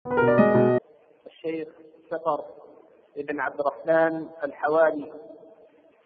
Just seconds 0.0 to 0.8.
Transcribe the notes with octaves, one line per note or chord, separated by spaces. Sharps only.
B3
B4
B2 A#4
D5
G#3 D#5
B2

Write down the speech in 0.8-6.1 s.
الشيخ سفر ابن عبد الرحمن الحوالي